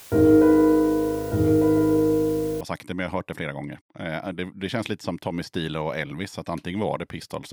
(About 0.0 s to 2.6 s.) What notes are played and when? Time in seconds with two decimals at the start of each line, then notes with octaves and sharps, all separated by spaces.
0.12 G#1 G#2 D#3 G#3 A#4
0.41 B4
1.31 G#1 G#2 D#3 G#3 A#4
1.47 A#4
1.61 B4
1.76 A#4
1.91 A#4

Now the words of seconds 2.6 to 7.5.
har sagt det, men jag har hört det flera gånger. Eh, det, det känns lite som Tommy Steele och Elvis, att antingen var det Pistols